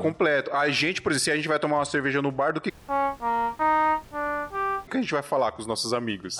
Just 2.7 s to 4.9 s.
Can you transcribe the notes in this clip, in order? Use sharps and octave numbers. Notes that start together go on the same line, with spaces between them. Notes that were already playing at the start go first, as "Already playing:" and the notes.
C#4
A#3
D#4
D4
G4